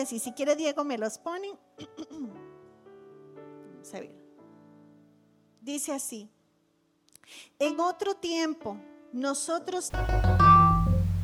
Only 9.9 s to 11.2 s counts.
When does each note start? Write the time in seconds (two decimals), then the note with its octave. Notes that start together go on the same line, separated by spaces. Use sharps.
9.93 G1 F#4
10.09 G1 F#4
10.24 F#2 F#4
10.40 E3 G4
10.56 E3
10.71 G1
10.87 F#2